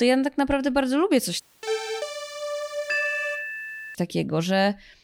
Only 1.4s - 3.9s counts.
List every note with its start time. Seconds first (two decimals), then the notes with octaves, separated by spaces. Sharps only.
1.63 A4 G5
2.02 D5
2.90 G#6 A6 E7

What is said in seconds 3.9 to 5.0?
takiego, że